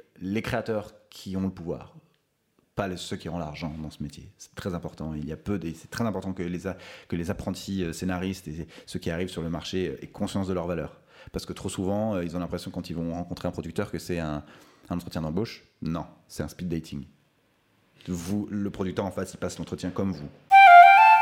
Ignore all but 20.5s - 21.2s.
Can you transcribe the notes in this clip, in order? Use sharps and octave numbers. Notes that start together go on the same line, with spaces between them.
G5
F5
G5
A5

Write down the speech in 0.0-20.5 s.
les créateurs qui ont le pouvoir pas ceux qui ont l'argent dans ce métier. C'est très important. Il y a peu des- c'est très important que les, que les apprentis euh, scénaristes et ceux qui arrivent sur le marché euh, aient conscience de leur valeur. Parce que trop souvent, euh, ils ont l'impression quand ils vont rencontrer un producteur que c'est un, un entretien d'embauche. Non, c'est un speed dating. Vous, le producteur en face, il passe l'entretien comme vous.